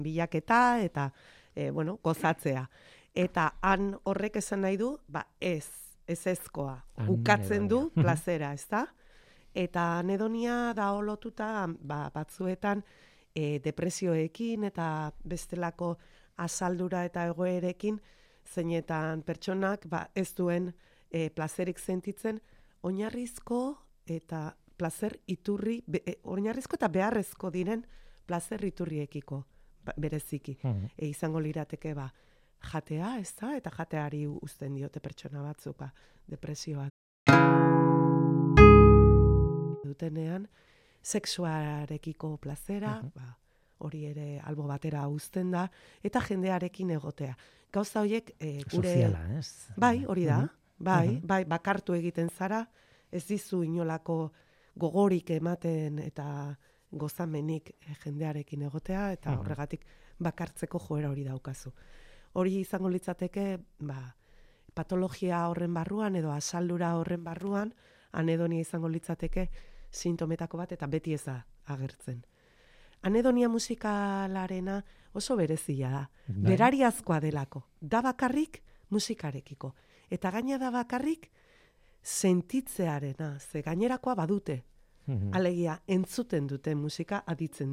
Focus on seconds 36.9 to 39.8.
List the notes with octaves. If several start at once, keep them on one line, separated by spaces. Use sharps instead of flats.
C#3 E3
C#2 G#2 G#4